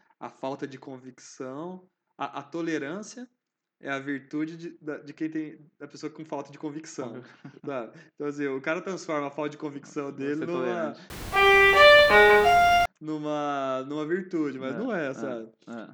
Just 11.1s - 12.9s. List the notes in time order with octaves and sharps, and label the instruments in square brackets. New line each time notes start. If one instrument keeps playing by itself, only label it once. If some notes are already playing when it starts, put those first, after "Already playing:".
[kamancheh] G4
D5
G#3
F5